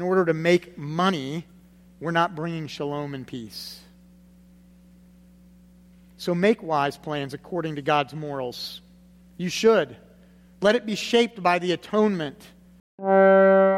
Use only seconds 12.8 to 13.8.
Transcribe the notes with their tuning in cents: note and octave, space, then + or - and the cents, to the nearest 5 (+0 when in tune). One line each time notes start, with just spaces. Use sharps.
G3 -30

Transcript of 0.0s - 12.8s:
order to make money, we're not bringing shalom and peace. So make wise plans according to God's morals. You should. Let it be shaped by the atonement